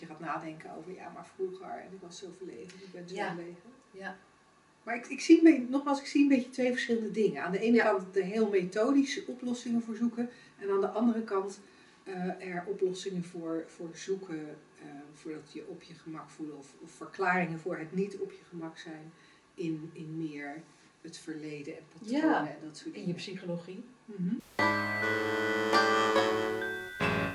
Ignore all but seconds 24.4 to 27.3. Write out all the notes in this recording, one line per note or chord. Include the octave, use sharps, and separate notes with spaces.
G#2 D4 E4 G6 B6
A2 F#6
D4 G4
F#3 C#5
G6
A1 F#2 G#3 E7